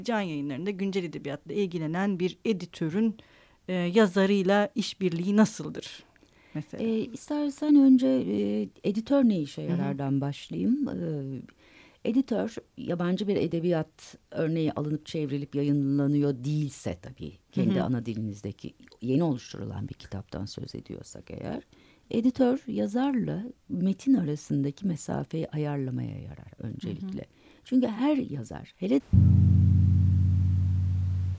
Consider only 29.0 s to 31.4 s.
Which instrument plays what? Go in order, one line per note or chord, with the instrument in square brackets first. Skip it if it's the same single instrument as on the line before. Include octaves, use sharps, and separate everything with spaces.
[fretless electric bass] F#2 A#2 D3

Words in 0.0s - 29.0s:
can yayınlarında güncel edebiyatla ilgilenen bir editörün e, yazarıyla işbirliği nasıldır? Mesela? E, istersen önce e, editör ne işe yarardan başlayayım. E, Editör yabancı bir edebiyat örneği alınıp çevrilip yayınlanıyor değilse tabii kendi hı hı. ana dilinizdeki yeni oluşturulan bir kitaptan söz ediyorsak eğer editör yazarla metin arasındaki mesafeyi ayarlamaya yarar öncelikle. Hı hı. Çünkü her yazar hele